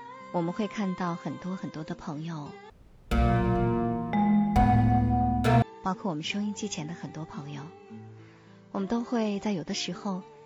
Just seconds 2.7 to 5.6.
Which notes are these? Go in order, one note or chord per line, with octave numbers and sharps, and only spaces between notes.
B1 A#2
E3
G#3
C#2 A2 B3 F#5
B2 A3 A#3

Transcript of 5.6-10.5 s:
包括我们收音机前的很多朋友，我们都会在有的时候